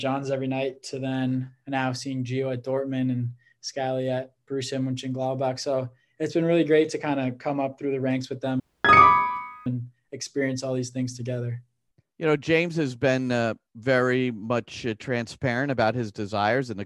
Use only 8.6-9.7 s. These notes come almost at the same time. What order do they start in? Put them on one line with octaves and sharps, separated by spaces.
G#6 D#6 C#7 D6 B5